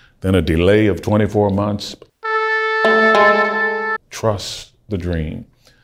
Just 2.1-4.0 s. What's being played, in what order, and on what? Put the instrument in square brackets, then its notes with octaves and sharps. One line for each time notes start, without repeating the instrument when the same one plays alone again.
[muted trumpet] A4
[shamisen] A3
G#3
[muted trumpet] A4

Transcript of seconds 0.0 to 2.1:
then a delay of 24 months.